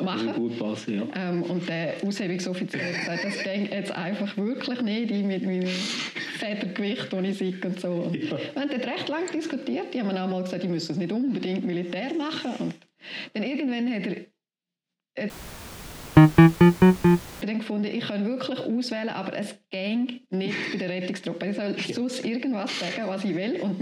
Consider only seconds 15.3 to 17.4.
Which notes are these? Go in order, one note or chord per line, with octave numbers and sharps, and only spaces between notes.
D#3
E3
F3
F#3
F3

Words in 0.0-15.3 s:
machen. Gut passen, ja. Ähm, und der Aushebungsoffizier hat gesagt, das geht jetzt einfach wirklich nicht mit meinem Federgewicht, das ich sehe und so. Und ja. Wir haben dort recht lange diskutiert. Die haben auch mal gesagt, ich müsse es nicht unbedingt militär machen. Und dann irgendwann hat er hat